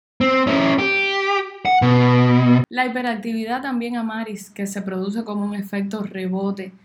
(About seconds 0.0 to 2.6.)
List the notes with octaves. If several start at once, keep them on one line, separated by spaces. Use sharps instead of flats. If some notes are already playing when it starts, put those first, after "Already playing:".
C4
C#4 E4
G4
F#5
B2